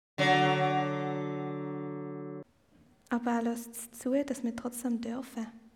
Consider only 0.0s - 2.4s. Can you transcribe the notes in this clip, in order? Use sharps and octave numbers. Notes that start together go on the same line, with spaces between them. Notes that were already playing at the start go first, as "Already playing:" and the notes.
D3 F#3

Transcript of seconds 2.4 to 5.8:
Aber er lässt es zu, dass wir trotzdem dürfen.